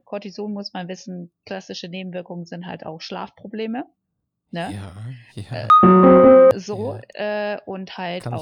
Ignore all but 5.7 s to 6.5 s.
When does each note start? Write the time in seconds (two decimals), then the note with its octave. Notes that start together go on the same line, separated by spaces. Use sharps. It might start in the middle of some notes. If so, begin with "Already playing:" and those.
Already playing: D#6
5.83 F#3
6.03 C4
6.23 C4